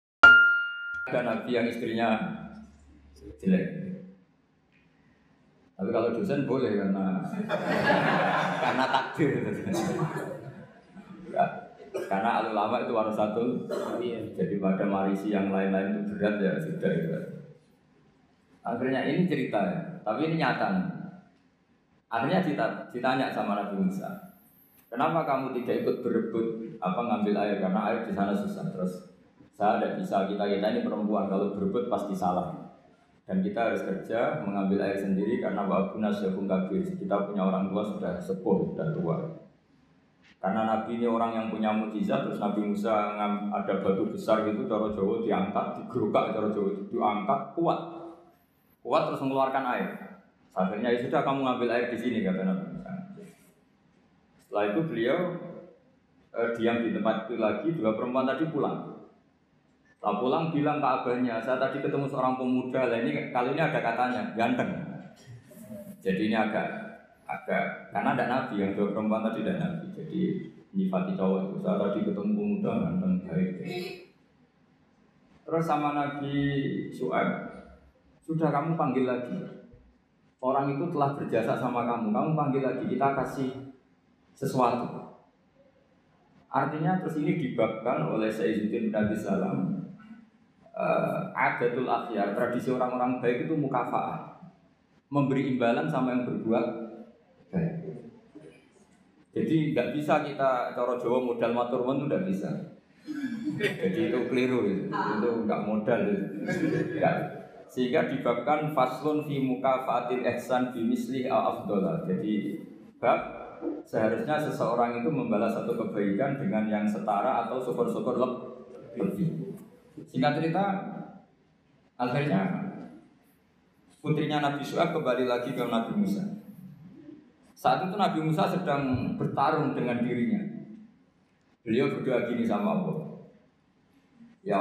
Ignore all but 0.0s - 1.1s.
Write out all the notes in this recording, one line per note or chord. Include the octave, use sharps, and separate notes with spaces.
F6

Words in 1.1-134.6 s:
ada Nabi yang istrinya jelek. Tapi kalau dosen boleh karena karena takdir. ya, karena ulama itu harus satu. Jadi pada marisi yang lain-lain itu berat ya sudah ya. Akhirnya ini cerita ya, tapi ini nyata. Akhirnya ditanya sama Nabi Musa, kenapa kamu tidak ikut berebut apa ngambil air karena air di sana susah terus saya tidak bisa kita kita ini perempuan kalau berebut pasti salah dan kita harus kerja mengambil air sendiri karena wabuna syahum kabir. Kita punya orang tua sudah sepuh sudah tua. Karena Nabi ini orang yang punya mujizat terus Nabi Musa ada batu besar gitu cara Jawa diangkat digerukak cara Jawa diangkat kuat. Kuat terus mengeluarkan air. Akhirnya ya sudah kamu ngambil air di sini kata Nabi Musa. Setelah itu beliau eh, diam di tempat itu lagi dua perempuan tadi pulang Setelah pulang bilang ke abahnya, saya tadi ketemu seorang pemuda, lah ini kali ini ada katanya, ganteng. Jadi ini agak agak karena ada nabi yang dua perempuan tadi ada nabi, jadi nyifati cowok itu. Saya tadi ketemu pemuda ganteng baik. Terus sama Nabi Su'ab, sudah kamu panggil lagi. Orang itu telah berjasa sama kamu, kamu panggil lagi, kita kasih sesuatu. Artinya terus ini dibabkan oleh Sayyidina Nabi Salam uh, adatul akhyar, tradisi orang-orang baik itu mukafaah. Memberi imbalan sama yang berbuat baik. Jadi nggak bisa kita cara Jawa modal matur itu nggak bisa. Jadi itu keliru itu, itu nggak modal. Nggak. Sehingga dibabkan faslun fi mukafaatil ihsan bi misli al afdola. Jadi bab seharusnya seseorang itu membalas satu kebaikan dengan yang setara atau syukur-syukur lebih. Singkat cerita, akhirnya putrinya Nabi Su'ab kembali lagi ke Nabi Musa. Saat itu Nabi Musa sedang bertarung dengan dirinya. Beliau berdoa gini sama Allah. Ya